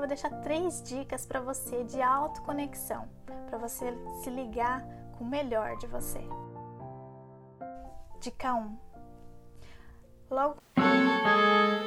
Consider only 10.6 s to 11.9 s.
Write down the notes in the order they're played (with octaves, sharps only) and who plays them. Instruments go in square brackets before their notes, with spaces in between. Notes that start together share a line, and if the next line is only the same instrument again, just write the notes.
[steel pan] F#3 G3 A#3 [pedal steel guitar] C4 E6 F#6 [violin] A4 C#5
[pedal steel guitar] G#3 [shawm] G#4 [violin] A4